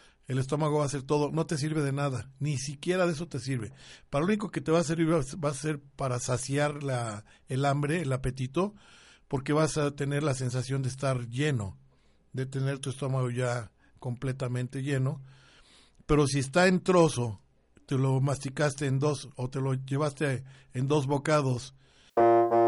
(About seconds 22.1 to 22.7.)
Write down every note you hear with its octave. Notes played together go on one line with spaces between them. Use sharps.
A#2
A#2